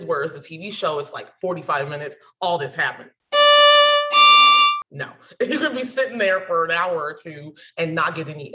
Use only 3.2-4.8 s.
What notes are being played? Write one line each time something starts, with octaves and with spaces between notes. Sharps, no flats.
D5
D6 F7